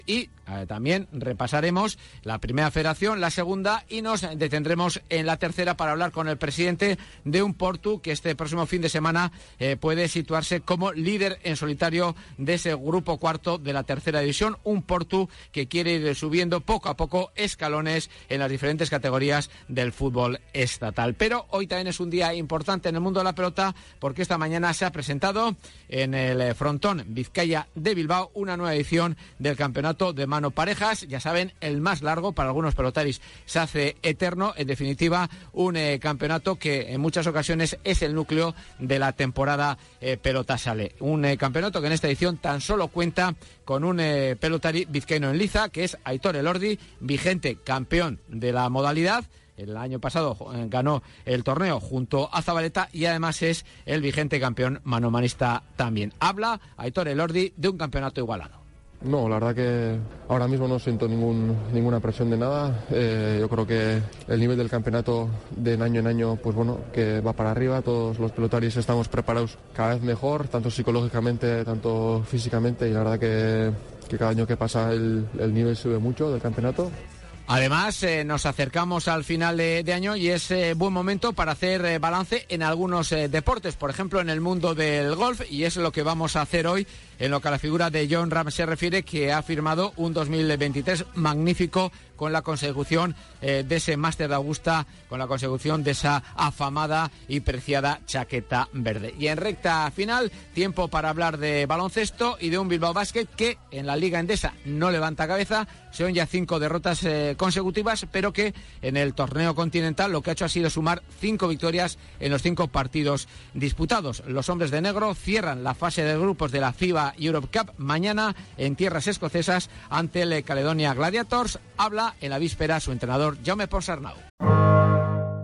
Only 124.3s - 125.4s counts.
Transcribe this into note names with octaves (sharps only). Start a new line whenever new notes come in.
G#2 D#3